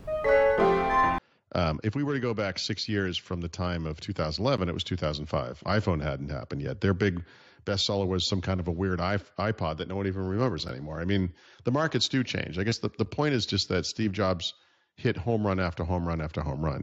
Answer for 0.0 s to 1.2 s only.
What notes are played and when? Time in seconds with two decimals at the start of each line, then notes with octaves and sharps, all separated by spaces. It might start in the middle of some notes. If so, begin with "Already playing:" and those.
0.07 D#5
0.24 C#4 A4 C#5 F#6 B6
0.58 F3 A3 C4 G4 F5
0.90 C6 A6
1.03 F2